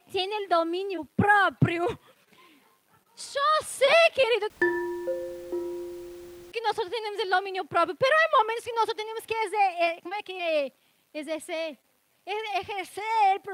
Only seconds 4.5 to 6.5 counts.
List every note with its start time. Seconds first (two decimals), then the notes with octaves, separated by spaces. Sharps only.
4.62 F4 A6
5.07 C5
5.52 F4